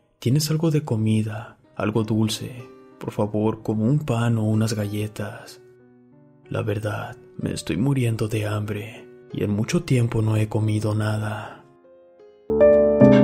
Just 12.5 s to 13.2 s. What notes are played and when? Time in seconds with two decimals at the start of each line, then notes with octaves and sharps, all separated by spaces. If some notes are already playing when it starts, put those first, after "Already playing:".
Already playing: D2 D3
12.60 D5
13.00 C3 G#3 D4 D5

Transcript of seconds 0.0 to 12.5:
¿tienes algo de comida, algo dulce, por favor, como un pan o unas galletas. La verdad, me estoy muriendo de hambre y en mucho tiempo no he comido nada.